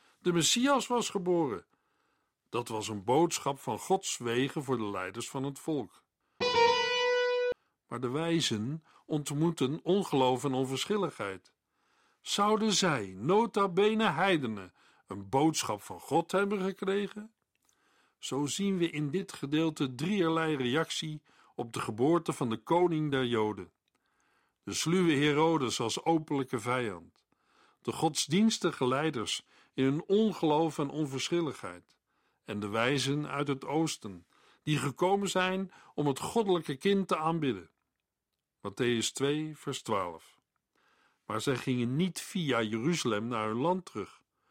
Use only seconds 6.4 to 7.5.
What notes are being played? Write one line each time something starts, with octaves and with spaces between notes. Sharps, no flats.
B4
A#4
B4